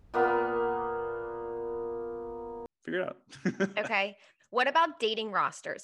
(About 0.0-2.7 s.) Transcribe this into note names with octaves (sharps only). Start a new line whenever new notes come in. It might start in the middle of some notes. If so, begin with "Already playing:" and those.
A#2 A#3 B3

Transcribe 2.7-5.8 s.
figure it out. okay. What about dating rosters?